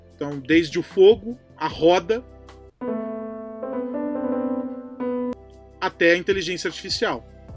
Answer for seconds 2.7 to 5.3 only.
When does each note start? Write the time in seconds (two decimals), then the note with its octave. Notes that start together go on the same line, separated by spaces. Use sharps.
2.81 B3
2.88 A3
3.63 C4
3.73 B3
3.94 D4
4.15 C4
4.24 B3
4.32 C4
5.00 B3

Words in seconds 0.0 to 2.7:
Então, desde o fogo, a roda,